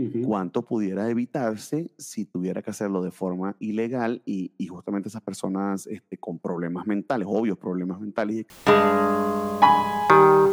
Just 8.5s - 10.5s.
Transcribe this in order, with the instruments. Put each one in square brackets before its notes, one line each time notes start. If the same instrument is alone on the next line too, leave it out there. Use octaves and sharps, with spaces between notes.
[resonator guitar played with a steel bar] G2 G#3
[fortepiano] G#5 B5
[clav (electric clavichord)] D#3 [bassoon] G3